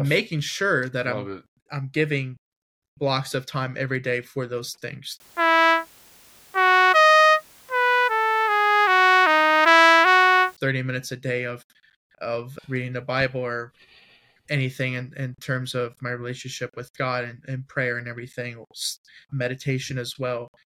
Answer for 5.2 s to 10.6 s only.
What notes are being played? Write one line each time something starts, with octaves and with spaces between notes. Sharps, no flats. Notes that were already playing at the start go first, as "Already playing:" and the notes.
E4
F#4
D#5
B4
A4
G#4
F#4
D#4
E4
F#4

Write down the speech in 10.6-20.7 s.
30 minutes a day of of reading the Bible or anything in, in terms of my relationship with God and, and prayer and everything. Meditation as well.